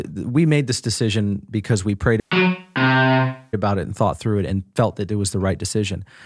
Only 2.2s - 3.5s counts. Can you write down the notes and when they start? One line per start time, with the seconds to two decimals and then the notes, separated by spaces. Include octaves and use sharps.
2.33 F#3
2.77 C3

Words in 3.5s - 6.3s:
about it and thought through it and felt that it was the right decision.